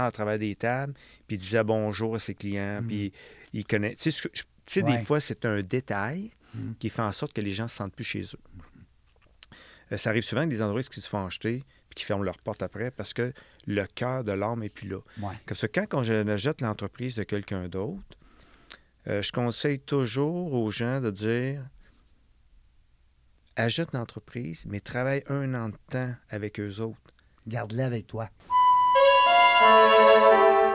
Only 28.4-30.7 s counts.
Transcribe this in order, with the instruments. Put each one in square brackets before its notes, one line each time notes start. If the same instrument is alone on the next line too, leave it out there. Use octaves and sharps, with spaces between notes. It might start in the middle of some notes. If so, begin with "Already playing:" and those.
[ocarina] B5
[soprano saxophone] C#5
[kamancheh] F5
A3
[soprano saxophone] G4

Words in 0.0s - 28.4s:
à travers des tables, puis il disait bonjour à ses clients, Mhm. puis il connaît. Tu sais, je- sais, Ouais. des fois, c'est un détail Mhm. qui fait en sorte que les gens ne se sentent plus chez eux. Euh, Ça arrive souvent avec des entreprises qui se font acheter, puis qui ferment leurs portes après, parce que le cœur de l'âme n'est plus là. Ouais. Comme ça, quand on jette l'entreprise de quelqu'un d'autre, euh, je conseille toujours aux gens de dire achète l'entreprise, mais travaille un an de temps avec eux autres. Garde-le avec toi.